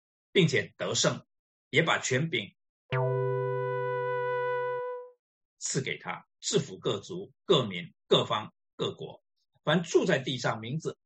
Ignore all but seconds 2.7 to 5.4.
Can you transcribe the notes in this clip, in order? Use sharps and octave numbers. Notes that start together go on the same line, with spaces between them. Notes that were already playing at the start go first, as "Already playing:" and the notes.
C3 B4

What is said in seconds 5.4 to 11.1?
赐给他，制服各族、各民、各方、各国，凡住在地上名字。